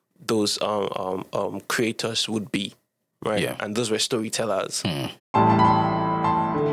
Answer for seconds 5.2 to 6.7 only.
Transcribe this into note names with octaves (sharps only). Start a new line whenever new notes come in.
A1 A2 G3 A5 C6
A5 C6
B5
A5 C6
A5 C6
D3 A3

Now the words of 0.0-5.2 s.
those um, um, um, creators would be, right? Yeah. And those were storytellers, Hmm.